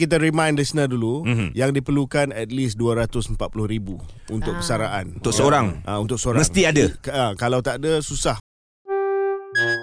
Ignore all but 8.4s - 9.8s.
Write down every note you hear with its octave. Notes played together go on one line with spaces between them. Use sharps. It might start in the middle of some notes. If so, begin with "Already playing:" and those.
G4
A#2 G#6